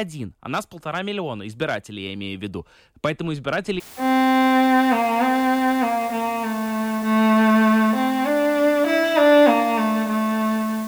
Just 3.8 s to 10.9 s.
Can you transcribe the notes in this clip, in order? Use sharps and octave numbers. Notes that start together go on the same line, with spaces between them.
C4
A#3
C4
A#3
A#3
A3
A3
C4
D4
E4
D4
A#3
A3
A3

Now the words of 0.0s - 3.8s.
один, а нас полтора миллиона избирателей, я имею в виду. Поэтому избиратели